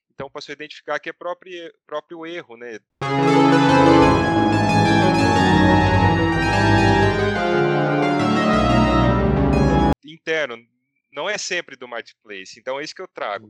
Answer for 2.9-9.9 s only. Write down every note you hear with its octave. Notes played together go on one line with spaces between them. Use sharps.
C#3 G#4
E3 G#4
A4
E3
E3 B4
F2 C5
E3 D5
A1 G#5
A1
G#2
G#2 A5
A1 G#5
A1 G5
F#3 G#5
G#5
F#2 A5
D#3 A#5
G#1
F#3
F#3
E3
E3
G#1 G5
G#5
G3 A5
G2
G#5
G#1
G#3 G5
G#3 F#5
F3 F5
D3
D3
D3
F#3 F5
A2 E5
A2 D#5
B1 E5
A2 A#5
B1
G3
D2
C#3
D2 G#5
E3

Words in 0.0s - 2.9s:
Então passou a identificar que é próprio, próprio erro, né?